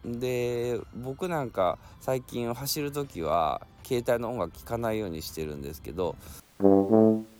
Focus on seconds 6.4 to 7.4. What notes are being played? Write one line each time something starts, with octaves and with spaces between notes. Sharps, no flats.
G2
A2